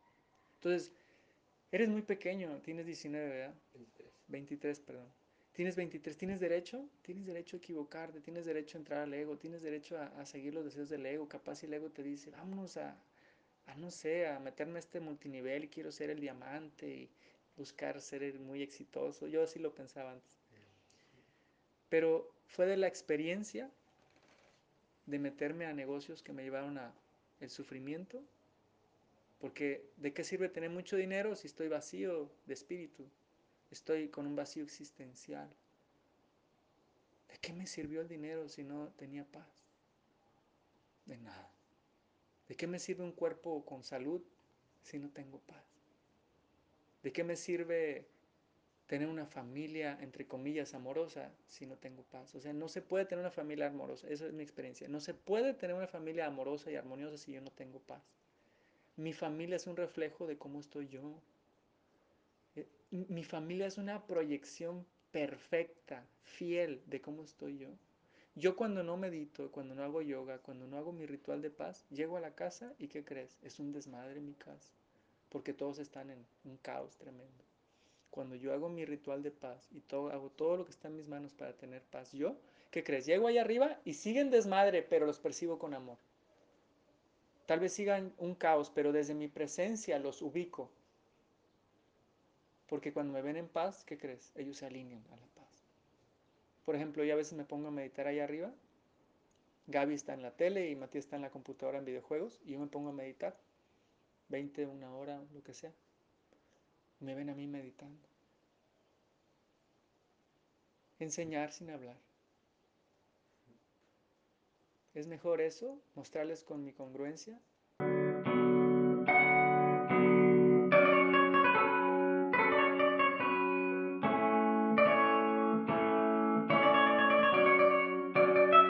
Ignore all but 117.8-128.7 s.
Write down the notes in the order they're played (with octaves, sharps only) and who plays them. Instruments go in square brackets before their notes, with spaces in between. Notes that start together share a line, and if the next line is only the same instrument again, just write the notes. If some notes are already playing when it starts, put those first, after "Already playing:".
Already playing: [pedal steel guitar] D3 F#3 B3
D3 F#3 B3
D3 F#3 B3 F#5
D3 F#3 B3
F#3 C#4 D5
D5
C#5
C#5
C#5
B4
F#3 C#4 A4
B4
B4
F#3 C#4 A4
D5
C#5
D5
C#5
F#3 C#4 B4
E3 A3 C#4
D5
E3 A3 C#4 C#5
E3 A3 C#4
E3 A3 C#4 C#5
D5
C#5
D5
C#5
D5
C#5
F#3 C#4 D5
C#5
D5
C#5
F#3 C#4 D5
D5
E5